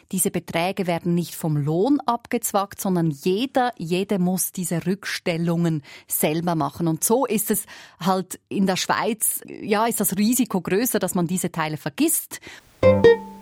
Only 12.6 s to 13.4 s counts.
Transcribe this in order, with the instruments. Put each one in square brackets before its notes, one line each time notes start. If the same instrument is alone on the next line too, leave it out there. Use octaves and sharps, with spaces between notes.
[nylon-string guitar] G2 C5
A#4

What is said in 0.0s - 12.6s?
Diese Beträge werden nicht vom Lohn abgezwackt, sondern jeder, jede muss diese Rückstellungen selber machen. Und so ist es halt in der Schweiz, ja, ist das Risiko größer, dass man diese Teile vergisst